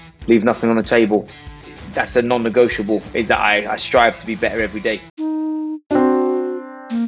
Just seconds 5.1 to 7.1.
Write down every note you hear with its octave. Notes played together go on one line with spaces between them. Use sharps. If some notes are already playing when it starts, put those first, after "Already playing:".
D#4
C4 D4 F#4
A#3